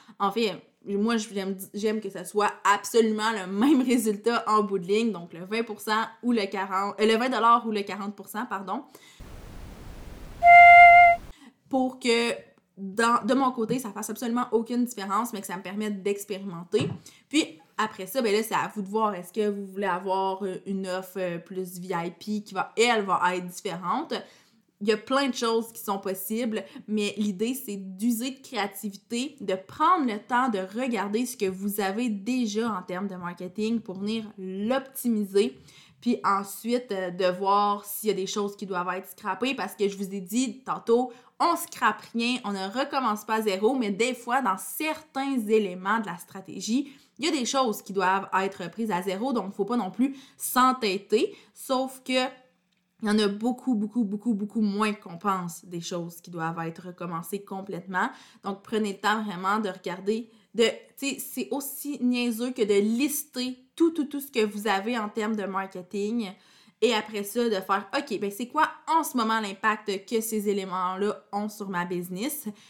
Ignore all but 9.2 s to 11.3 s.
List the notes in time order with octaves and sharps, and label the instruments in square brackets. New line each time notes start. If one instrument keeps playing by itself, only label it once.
[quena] F5